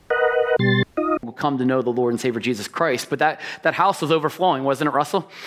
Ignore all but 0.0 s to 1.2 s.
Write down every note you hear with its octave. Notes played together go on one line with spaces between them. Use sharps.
A#4 B4 D#5 F#5
B2 G3 C6 A6
D#4 F4 D#5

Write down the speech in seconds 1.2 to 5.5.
would come to know the Lord and Savior Jesus Christ. But that, that house was overflowing, wasn't it, Russell?